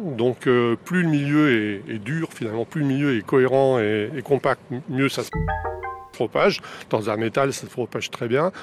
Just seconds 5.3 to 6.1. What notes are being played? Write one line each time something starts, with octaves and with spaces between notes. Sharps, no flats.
G1 E2 A4 B6
D#5 G5 A5 G#6
F#4 G4 A#4 D#5
G5 C6